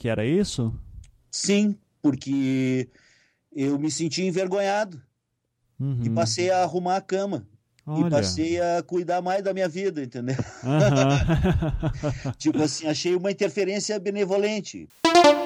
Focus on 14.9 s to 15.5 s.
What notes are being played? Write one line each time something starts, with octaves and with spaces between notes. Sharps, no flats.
E4
F4
D4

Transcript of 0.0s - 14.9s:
que era isso? Sim, porque eu me senti envergonhado uhum. e passei a arrumar a cama. Olha. E passei a cuidar mais da minha vida, entendeu? Uhum. tipo assim, achei uma interferência benevolente,